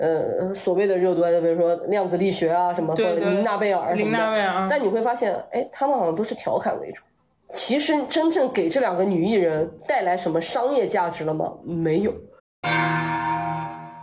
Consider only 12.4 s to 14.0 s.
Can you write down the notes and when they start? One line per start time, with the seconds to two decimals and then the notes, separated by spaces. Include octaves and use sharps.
12.64 D#2 A#2 F4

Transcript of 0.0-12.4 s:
呃，所谓的热度，比如说量子力学啊什么，或者琳娜贝尔什么的。但你会发现，哎，他们好像都是调侃为主。其实真正给这两个女艺人带来什么商业价值了吗？没有。